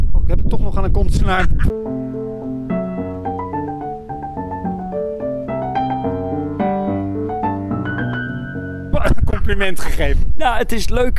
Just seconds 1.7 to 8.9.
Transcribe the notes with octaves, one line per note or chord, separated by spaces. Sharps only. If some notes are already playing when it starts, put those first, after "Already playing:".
Already playing: A3
C3
A3
C3
F#3 E5
F#2
F#2 G5
B5
D3 A5
G5
A3 F#5
D2 G5
G5
F#2 A5
A5
F#3 G5
F#5
A3 D5
C3 D5
C2 E5
F#5
C3 G5
G5
F#2
D3
G3 F#5
G2
A3
F#5
G2 A5
B1 E6
F#6
B2 G6
F#6
F#1
F#2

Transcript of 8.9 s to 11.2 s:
een compliment gegeven. Nou, het is leuk.